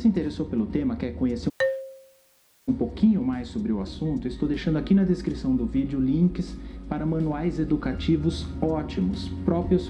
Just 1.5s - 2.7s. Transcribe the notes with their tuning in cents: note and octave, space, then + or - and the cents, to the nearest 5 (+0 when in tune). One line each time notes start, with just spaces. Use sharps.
C5 +35